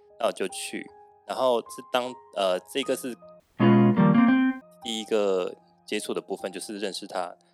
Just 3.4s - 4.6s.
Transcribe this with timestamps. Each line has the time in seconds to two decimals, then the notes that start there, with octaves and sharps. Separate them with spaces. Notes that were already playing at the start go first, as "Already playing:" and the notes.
3.60 B2 G#3 C#4 F4 A#4 B4
3.97 D#3 F3 G3 A#3
4.14 A#3 C4
4.28 C4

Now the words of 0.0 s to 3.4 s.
那我就去。然后是当呃，这个是